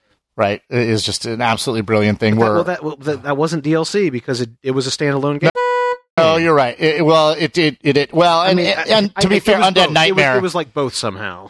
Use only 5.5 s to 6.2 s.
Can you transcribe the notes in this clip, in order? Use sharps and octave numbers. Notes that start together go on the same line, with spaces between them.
B4